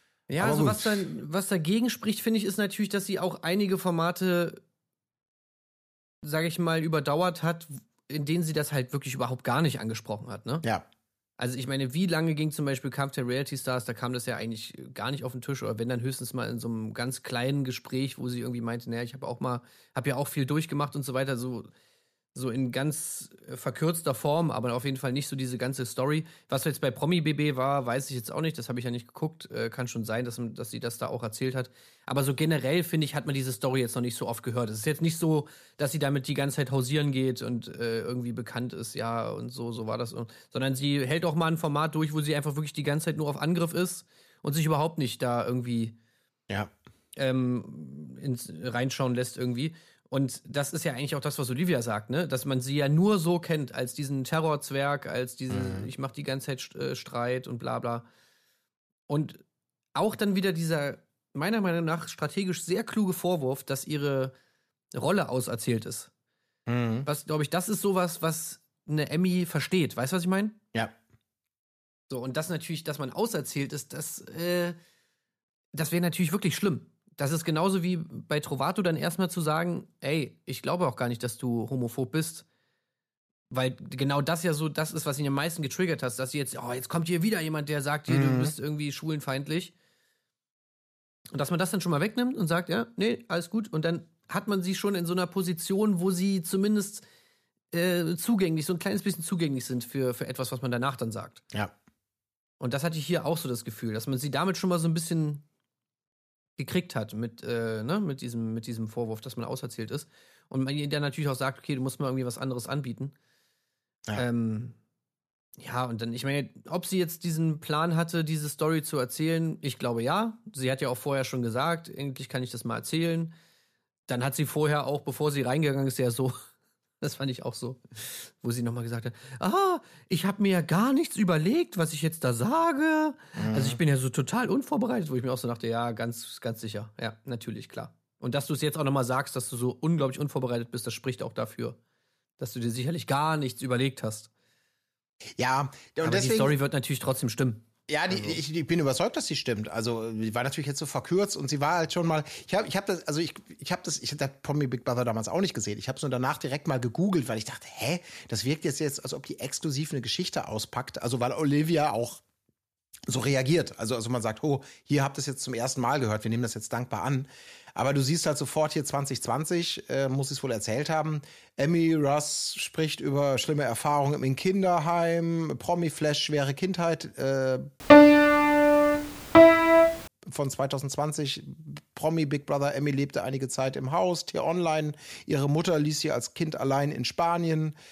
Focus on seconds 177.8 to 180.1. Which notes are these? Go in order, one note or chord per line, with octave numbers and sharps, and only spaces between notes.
D4
E4